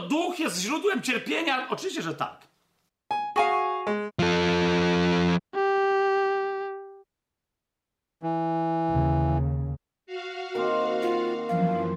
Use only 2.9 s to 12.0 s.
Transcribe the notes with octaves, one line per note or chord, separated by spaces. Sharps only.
G#5
F#4 G#4 F5 G#5 C#6
G#3
F3 A4
G4
E3
D#2 C#3
F#4 F5
D#3 A#3 C4 A#4
F4
F#2 E3 F3 F5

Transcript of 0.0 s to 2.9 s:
Duch jest źródłem cierpienia? Oczywiście, że tak.